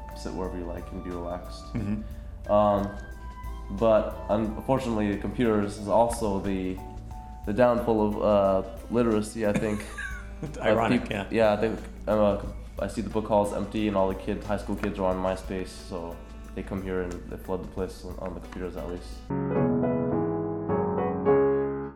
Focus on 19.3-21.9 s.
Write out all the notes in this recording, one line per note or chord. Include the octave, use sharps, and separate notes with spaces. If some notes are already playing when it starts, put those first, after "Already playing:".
Already playing: C#2 C#3 F#3
B4
F#1 E2 B2 G#3 G#4 C#5
B4 E5
G#1 G#2 E3 G#3
G#1 F#2 C#3 F#3 G#4 C#5
F#4 B4
C#2 C#3 G#3 G#4 C#5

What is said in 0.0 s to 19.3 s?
sit wherever you like and be relaxed. Mm-hmm. Um, but unfortunately, computers is also the the downfall of uh, literacy. I think. Uh, Ironic, yeah. Yeah, I think uh, I see the book halls empty, and all the kids, high school kids, are on MySpace, so they come here and they flood the place on, on the computers at least.